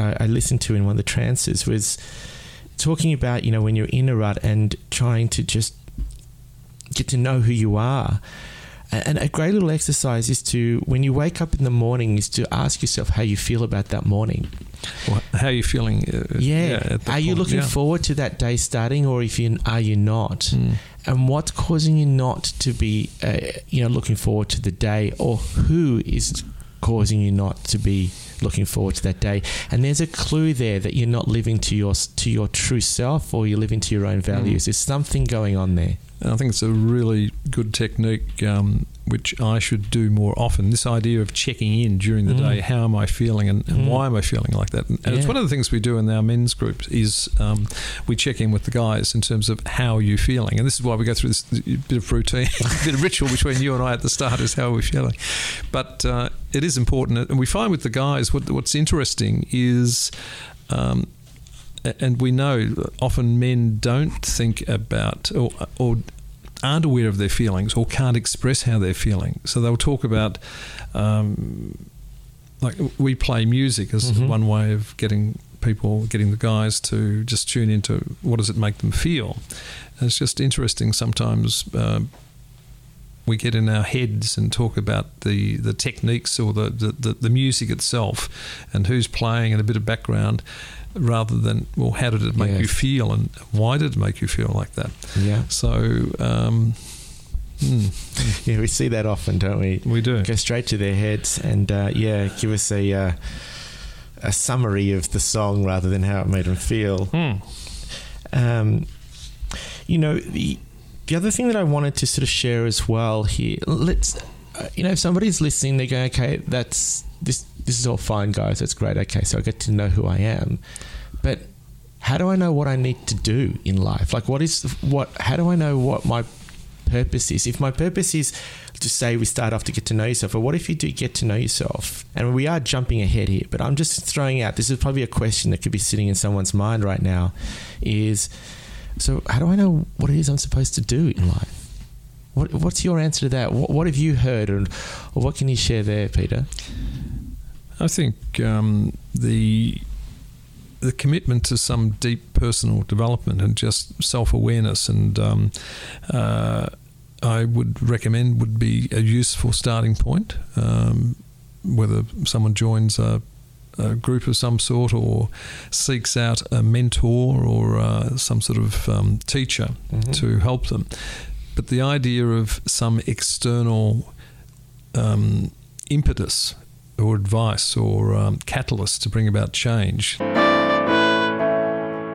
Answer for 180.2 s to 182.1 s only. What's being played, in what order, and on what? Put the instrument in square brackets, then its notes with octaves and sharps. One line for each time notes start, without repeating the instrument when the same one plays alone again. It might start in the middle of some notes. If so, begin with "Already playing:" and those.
Already playing: [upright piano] G2 E3 A3 C4
[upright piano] G2 E3 A3 C4 [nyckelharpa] D5
[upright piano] A2 E3 A3 C#4 [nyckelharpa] B4
[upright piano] A2 E3 A3 C#4